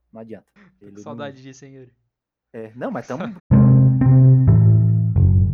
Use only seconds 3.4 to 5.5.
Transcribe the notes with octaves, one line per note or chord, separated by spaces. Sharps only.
C3 G#3 A#3 C4
C3 C4
A2 E3
F#1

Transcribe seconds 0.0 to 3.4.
Não adianta. Ele saudade não... disso, hein, Yuri? É, não, mas tamo,